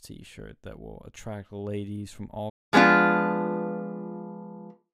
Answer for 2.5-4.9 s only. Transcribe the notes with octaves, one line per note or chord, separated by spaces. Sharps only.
F3 G#3 B3 D4 F4